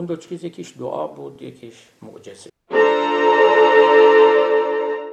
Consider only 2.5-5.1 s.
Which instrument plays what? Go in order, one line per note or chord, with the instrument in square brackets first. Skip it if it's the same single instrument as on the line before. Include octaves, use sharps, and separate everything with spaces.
[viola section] D4 F4 A4 C5 D5 A#5